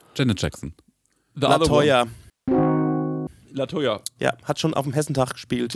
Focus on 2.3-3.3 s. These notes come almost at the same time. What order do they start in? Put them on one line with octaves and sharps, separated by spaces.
C4 F#4 D#4 D#3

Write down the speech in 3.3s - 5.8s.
Latoya. Ja, hat schon auf dem Hessentag gespielt.